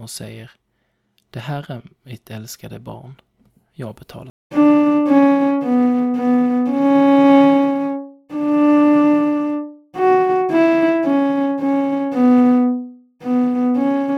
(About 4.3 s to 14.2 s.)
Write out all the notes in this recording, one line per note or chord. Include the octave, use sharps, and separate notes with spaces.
D4
C#4
B3
B3
C#4
D4
F#4
E4
C#4
C#4
B3
B3
C#4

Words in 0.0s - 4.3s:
och säger Det här är mitt älskade barn. Jag betalar